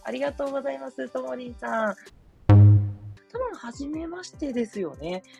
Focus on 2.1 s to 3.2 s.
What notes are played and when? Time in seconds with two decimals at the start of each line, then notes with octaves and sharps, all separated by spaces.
2.49 G#2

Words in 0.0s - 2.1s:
ありがとうございます、ともりんさん。